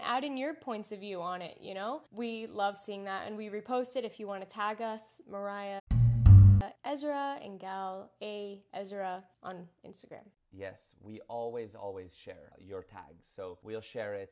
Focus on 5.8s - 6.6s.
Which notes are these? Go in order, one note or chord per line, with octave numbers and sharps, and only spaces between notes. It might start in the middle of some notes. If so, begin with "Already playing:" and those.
A#2
G2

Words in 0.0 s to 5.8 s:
add in your points of view on it, you know? We love seeing that and we repost it if you want to tag us, Mariah